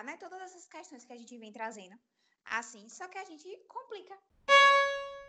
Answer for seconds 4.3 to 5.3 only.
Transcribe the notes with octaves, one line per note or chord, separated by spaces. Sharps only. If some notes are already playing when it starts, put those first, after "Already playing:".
C#5